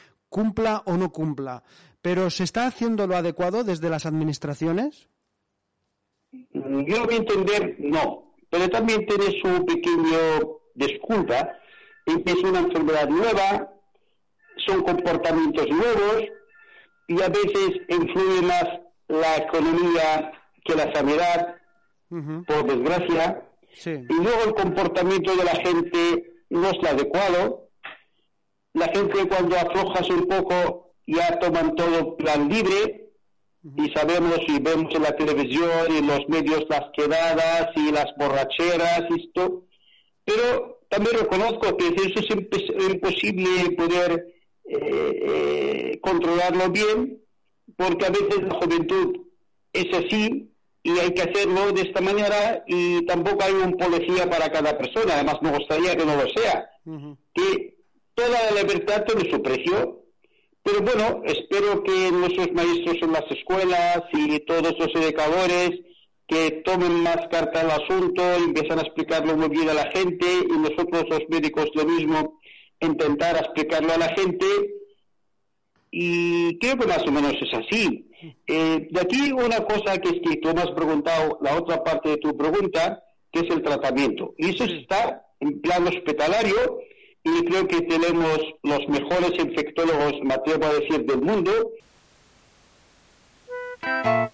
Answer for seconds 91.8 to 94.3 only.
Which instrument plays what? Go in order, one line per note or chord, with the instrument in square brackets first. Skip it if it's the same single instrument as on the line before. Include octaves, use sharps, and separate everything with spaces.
[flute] B4
[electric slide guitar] C4 E4 [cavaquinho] E5 G5 [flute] G6
[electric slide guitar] A#2 [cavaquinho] F4 C#6 [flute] A4 [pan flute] E5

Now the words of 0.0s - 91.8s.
cumpla o no cumpla. Pero ¿se está haciendo lo adecuado desde las administraciones? Yo voy a entender, no. Pero también tiene su pequeño disculpa es una enfermedad nueva, son comportamientos nuevos y a veces influye más la economía que la sanidad, por desgracia. Y luego el comportamiento de la gente no es lo adecuado. La gente cuando aflojas un poco ya toman todo plan libre y sabemos y vemos en la televisión y en los medios las quedadas y las borracheras y esto. Pero también reconozco que eso es imposible poder eh, eh, controlarlo bien, porque a veces la juventud es así y hay que hacerlo de esta manera y tampoco hay un policía para cada persona, además me gustaría que no lo sea, que toda la libertad tiene su precio, pero bueno, espero que nuestros maestros en las escuelas y todos los educadores que tomen más carta al asunto, empiezan a explicarlo muy bien a la gente y nosotros los médicos lo mismo, intentar explicarlo a la gente y creo que más o menos es así. Eh, de aquí una cosa que es que tú me has preguntado, la otra parte de tu pregunta, que es el tratamiento. Y eso está en plan hospitalario y creo que tenemos los mejores infectólogos, me atrevo a decir, del mundo.